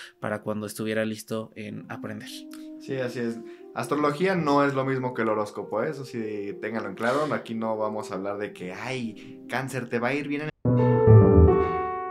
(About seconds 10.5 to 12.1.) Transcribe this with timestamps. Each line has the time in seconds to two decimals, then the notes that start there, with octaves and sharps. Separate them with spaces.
10.65 B2 B4
10.79 A4
10.92 A4
11.07 A2 G4
11.21 G2
11.34 E2
11.48 F#4